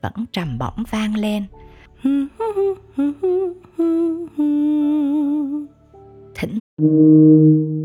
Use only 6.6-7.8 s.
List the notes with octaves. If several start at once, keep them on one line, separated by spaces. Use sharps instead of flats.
D#3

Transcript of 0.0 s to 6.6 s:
vẫn trầm bổng vang lên. Thỉnh